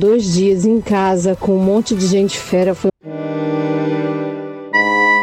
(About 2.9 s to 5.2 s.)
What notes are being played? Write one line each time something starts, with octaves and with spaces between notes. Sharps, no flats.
D#3 G3 D4 B4
G#2 B5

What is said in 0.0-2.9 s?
dois dias em casa com um monte de gente fera foi